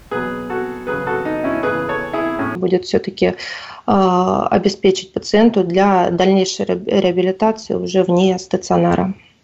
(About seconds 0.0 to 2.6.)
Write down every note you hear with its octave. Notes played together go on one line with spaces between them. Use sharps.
B2 F#3 G#4 B4
F#4 A4
C#3 F#3 G#4 B4
F#4 A4
D#4
C#4 E4
C#3 E3 G#4 B4
A4 C#5
E4 G#4
A2 C#4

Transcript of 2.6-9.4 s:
будет все-таки а, обеспечить пациенту для дальнейшей реабилитации уже вне стационара.